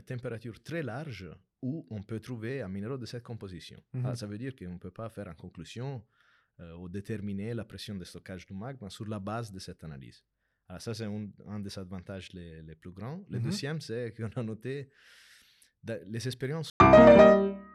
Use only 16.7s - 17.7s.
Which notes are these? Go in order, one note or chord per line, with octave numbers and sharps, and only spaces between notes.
C2 D6
A#3 D#5
D5
G3 D#5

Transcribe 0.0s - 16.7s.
et température très large où on peut trouver un minéraux de cette composition. Mhm. Alors, ça veut dire qu'on ne peut pas faire en conclusion euh, ou déterminer la pression de stockage du magma sur la base de cette analyse. Alors ça, c'est un, un des avantages les, les plus grands. Le Mhm. deuxième, c'est qu'on a noté, les expériences